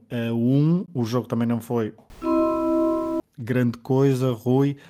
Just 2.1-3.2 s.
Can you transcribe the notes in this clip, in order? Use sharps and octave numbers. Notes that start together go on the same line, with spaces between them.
C4 E4 F#4 D#5 B5 C6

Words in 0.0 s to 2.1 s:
a 1. O jogo também não foi